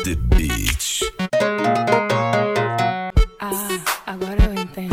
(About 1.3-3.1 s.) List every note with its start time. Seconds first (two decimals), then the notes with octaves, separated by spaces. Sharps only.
1.33 D#4
1.40 G#3 C#4
1.58 D#4
1.64 A#2
1.75 G#4
1.87 G#3 A#4
2.10 A#2 C#5
2.33 G#3
2.56 A#2
2.79 F#3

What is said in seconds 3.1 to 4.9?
Ah, agora eu entendo.